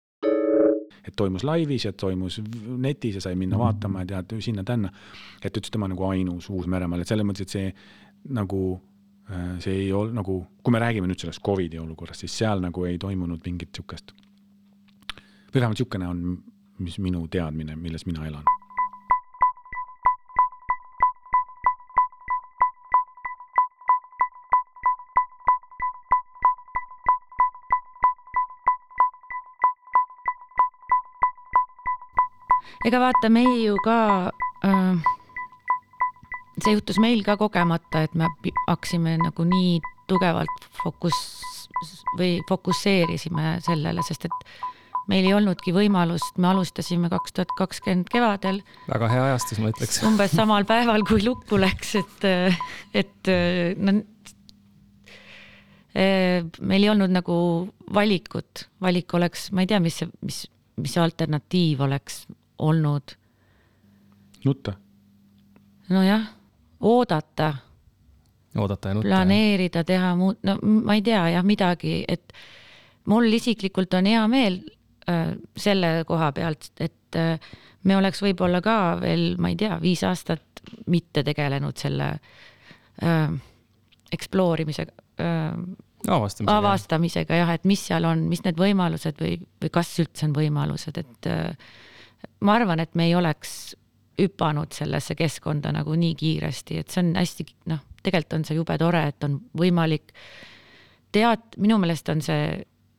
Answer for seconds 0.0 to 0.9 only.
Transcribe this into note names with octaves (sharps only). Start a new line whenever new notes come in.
D#4 E4 G#4 A4 C#5 D5